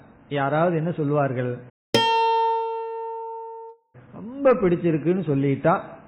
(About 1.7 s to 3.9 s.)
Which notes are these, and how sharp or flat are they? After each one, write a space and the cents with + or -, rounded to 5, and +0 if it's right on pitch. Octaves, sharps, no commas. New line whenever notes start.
A#4 -45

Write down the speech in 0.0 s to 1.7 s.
யாராவது என்ன சொல்லுவார்கள்?